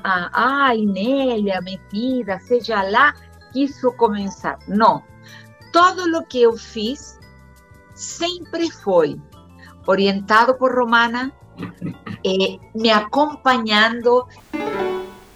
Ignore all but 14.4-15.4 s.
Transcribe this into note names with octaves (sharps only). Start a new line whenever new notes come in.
D4
G#4
A4
G3
F#4